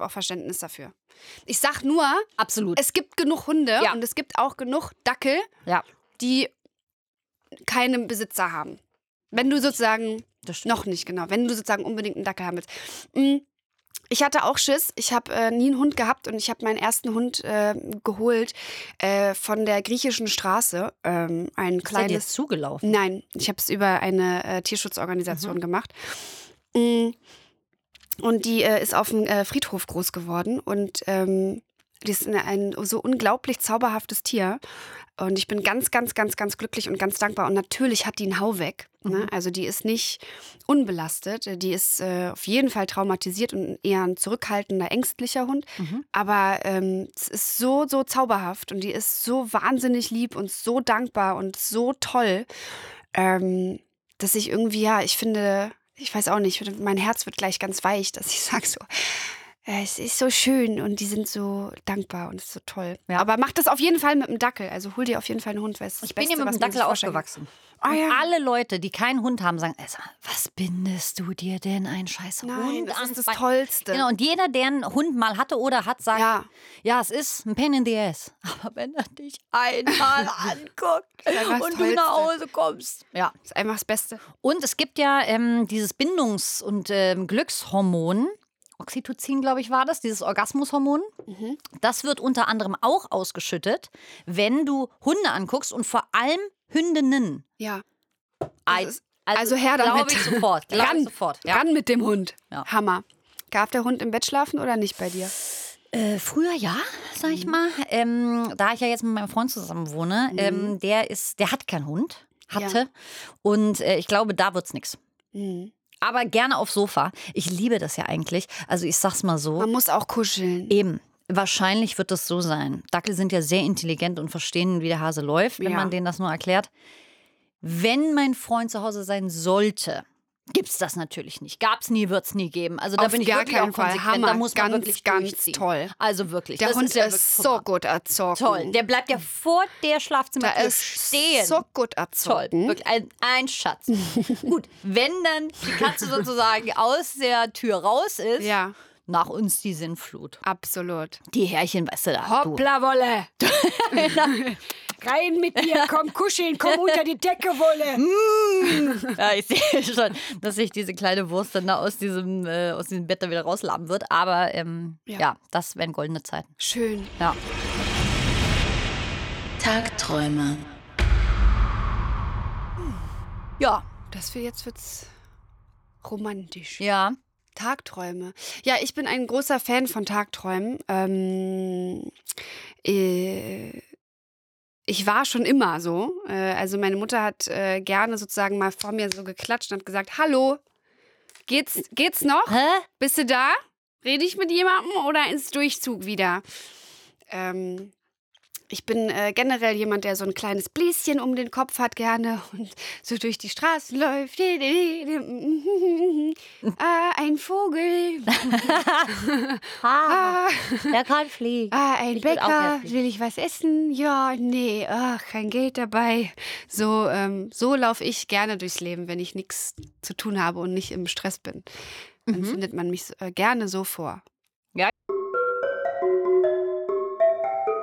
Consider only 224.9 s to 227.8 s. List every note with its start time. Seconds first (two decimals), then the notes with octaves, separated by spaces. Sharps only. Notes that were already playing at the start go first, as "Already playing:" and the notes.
225.09 G4
225.34 B4
225.63 C#5
225.85 F5
226.02 F#4
226.25 F#4
226.44 D#5
226.89 G4
227.20 E5
227.44 G5
227.67 A4